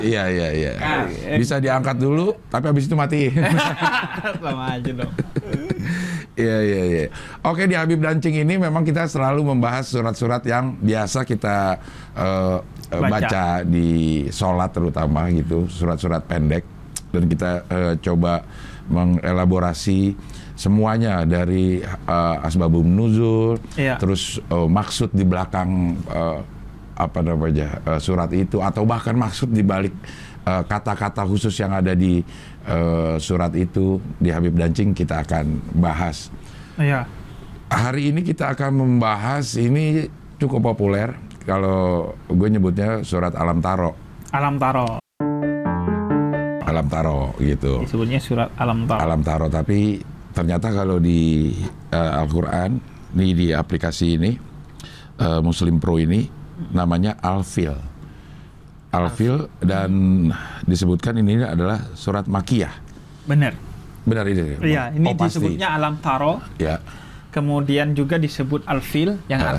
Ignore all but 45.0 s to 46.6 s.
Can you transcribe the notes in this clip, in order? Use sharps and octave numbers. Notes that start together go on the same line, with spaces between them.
D3
D4
F2
G#3
D3
D4